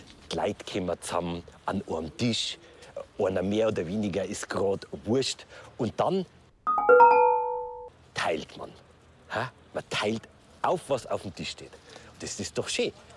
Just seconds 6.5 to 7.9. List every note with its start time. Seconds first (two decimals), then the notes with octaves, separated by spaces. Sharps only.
6.67 D#6
6.78 G#5
6.89 B4
7.00 A#5
7.11 A5